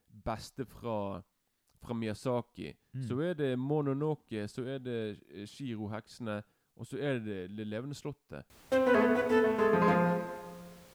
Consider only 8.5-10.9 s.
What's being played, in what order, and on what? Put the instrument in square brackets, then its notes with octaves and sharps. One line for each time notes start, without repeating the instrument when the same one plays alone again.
[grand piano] C4 [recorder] C5
[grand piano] B3 [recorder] B4
[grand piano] A3 [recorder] G#4
[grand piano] B3 [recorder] A4
[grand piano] B3 [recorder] B4
[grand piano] B3 [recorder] A4
[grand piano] A3
[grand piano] G#3 [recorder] A4
[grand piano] F3
G#3
[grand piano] F3 [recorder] F5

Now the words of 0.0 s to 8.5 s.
beste fra, fra Miyazaki, Mm. så er det Mononoke, så er det eh, Shiro Heksene, og så er det Det levende slottet.